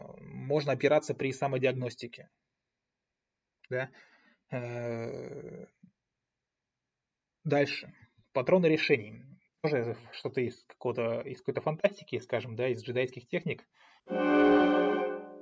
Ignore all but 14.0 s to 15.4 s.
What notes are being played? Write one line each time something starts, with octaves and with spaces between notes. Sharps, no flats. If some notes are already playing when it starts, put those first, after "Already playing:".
F#3 G#3 D4 C5 F#5 G5